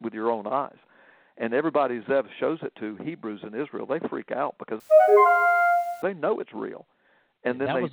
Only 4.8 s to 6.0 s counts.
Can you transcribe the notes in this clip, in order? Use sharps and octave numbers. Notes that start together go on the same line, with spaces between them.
D#5
F#5
G#4
C6
F5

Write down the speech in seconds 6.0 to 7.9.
they know it's real. And then that they, was